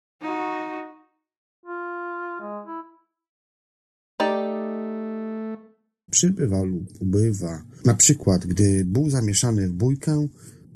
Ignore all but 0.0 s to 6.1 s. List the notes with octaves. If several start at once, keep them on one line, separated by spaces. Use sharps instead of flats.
D#4 F#4
F4
G#3
E4
A3 D#4 G4 D5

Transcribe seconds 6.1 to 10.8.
przybywa lub ubywa. Na przykład, gdy był zamieszany w bójkę,